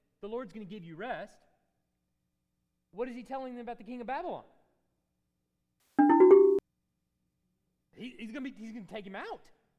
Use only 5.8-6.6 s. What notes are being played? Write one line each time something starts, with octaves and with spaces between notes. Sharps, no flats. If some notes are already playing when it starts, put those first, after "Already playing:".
D4
E4
F#4
G4